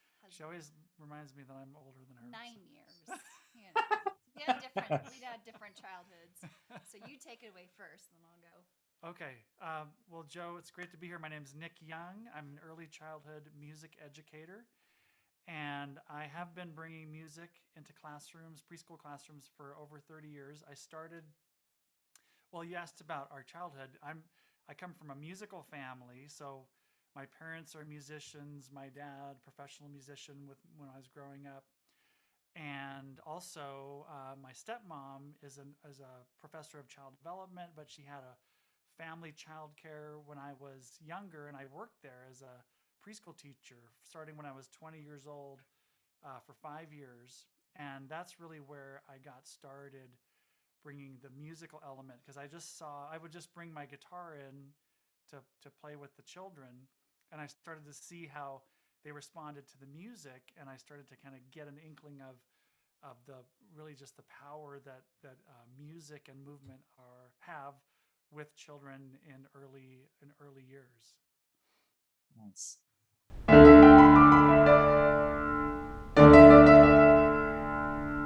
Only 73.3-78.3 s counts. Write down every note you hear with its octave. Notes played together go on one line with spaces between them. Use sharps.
D2 D3 E5
E5
G5
B5
D6
B5
E5
D5
D2 D3 D5
E5
D5
E5
E5